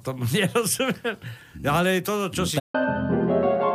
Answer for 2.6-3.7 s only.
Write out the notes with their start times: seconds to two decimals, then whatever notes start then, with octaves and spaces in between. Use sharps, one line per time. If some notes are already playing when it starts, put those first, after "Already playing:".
2.74 C4 D5 D#5 A5 F#6 G6
2.88 F2 C3 G#3
3.09 F3 G#3 A#3 B3 F4 G4
3.28 G4 G#4 C#5 D#5 E5
3.43 C#5 F5 F#5
3.60 G#4 C#5 F5 A5 C6 C#6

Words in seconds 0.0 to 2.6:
To nerozumiem. No, ale to, čo No si